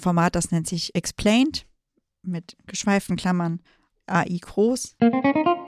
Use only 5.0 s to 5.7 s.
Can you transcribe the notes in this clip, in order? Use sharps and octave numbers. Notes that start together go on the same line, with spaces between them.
A#3
C4
C#4
D#4
F4